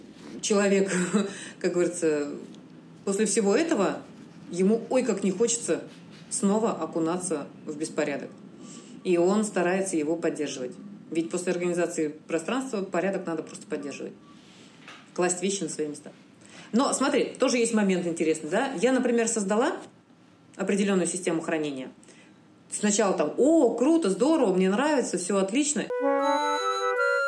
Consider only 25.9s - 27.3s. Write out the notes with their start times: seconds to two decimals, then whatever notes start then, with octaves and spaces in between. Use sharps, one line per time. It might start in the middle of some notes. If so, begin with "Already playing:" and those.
Already playing: B4
26.02 C#4
26.20 D4 E6
26.39 B4
26.59 G4
26.79 B4
26.97 C#5 F6